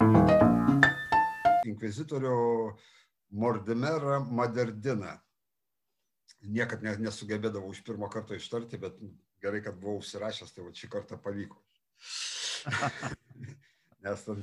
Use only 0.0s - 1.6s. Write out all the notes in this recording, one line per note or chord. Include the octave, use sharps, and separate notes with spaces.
A2
D#1
D#5
A#1
C#3
A6
A5
F5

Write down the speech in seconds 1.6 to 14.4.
inkvizitorių Mordimerą Maderdiną. Niekad nesugebėdavau iš pirmo karto ištarti, bet gerai, kad buvau užsirašęs, tai va šį kartą pavyko. Nes